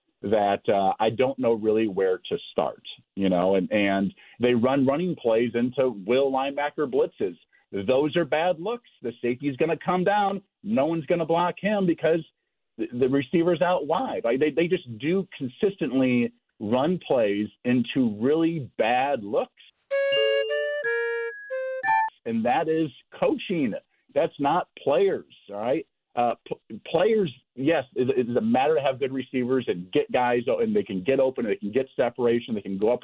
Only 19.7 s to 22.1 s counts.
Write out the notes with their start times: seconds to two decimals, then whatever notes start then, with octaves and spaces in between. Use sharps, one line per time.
19.91 C#5
20.12 A4 F7
20.49 D5
20.84 A#4 G#6
21.50 C5
21.83 G5 A5 A6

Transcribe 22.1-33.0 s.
And that is coaching that's not players, all right? Uh, p- players, yes, it, it is a matter to have good receivers and get guys, and they can get open, and they can get separation, they can go up